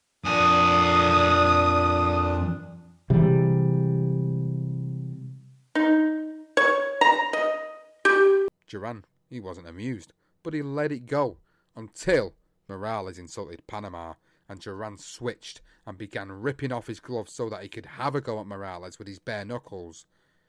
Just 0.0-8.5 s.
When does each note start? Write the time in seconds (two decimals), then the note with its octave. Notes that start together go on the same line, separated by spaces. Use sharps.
0.24 F2 A#2 D4 G#5 D#6
3.10 C3 E3 G3 G#3
5.75 D#4
6.57 C#5
7.01 A#5
7.33 D#5
8.05 G4